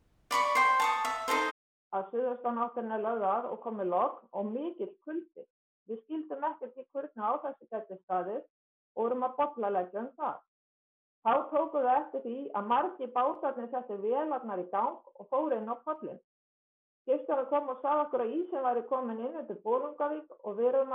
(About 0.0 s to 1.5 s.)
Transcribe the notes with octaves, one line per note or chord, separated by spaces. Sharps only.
D5 B5 C#6 D6
C5 G5
A5 C#6 D#6
E5
D#4 G4 A4 C5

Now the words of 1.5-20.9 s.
að söðvestan áttin er lögðar og komið logg og mikill kuldi. Við skildum ekkert í hvernig á þessu gæti staðið og vorum að bollaleggja um það. Þá tókum við eftir því að margi bátarnir setti vélarnar í gang og fóru inn á pollin. Skipstjóra kom og sagði okkur að ísinn væri komin inn undir Bólungavík og við erum